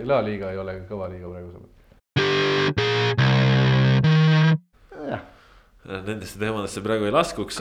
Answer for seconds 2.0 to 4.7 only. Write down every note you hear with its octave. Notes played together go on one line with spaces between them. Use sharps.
D3 G4
A#2 G#4
C2
D#3